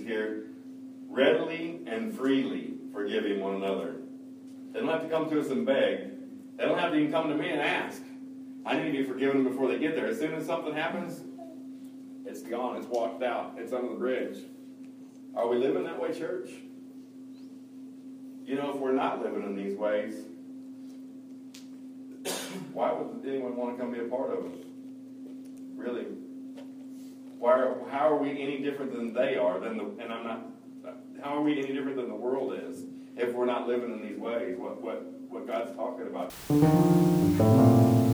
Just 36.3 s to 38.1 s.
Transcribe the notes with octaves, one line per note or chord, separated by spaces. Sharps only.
D3
D#3
F3
G2
A2
C3
A#2